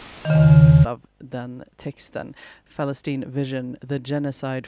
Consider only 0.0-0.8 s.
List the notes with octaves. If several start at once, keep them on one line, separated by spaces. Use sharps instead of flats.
D#3
C#3
E2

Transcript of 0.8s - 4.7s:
av den texten. Palestine Vision, the Genocide